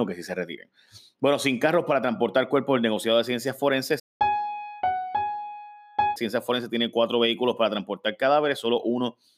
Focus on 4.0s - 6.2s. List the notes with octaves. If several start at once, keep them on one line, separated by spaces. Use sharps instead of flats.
G#5
F#5
G#5
G#5